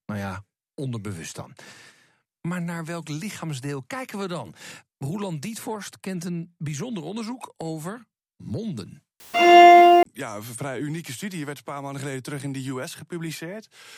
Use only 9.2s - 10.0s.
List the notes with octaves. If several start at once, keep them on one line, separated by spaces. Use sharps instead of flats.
F4 F5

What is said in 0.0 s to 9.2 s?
Nou ja, onderbewust dan. Maar naar welk lichaamsdeel kijken we dan? Roland Dietvorst kent een bijzonder onderzoek over monden.